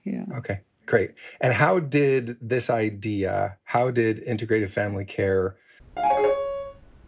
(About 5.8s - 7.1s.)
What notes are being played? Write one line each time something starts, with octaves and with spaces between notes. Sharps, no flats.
F5
G#5
C#5
G#4
C#5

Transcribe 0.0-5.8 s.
Yeah. Okay, great. And how did this idea, how did integrated family care